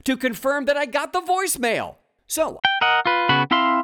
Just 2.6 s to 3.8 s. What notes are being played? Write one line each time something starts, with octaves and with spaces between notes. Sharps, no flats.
G5
A#4 D#5 F#5
F4 B4
C#3 B3 F#4 B5
C4 E4 E5 F5 C6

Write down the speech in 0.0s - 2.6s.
to confirm that I got the voicemail. So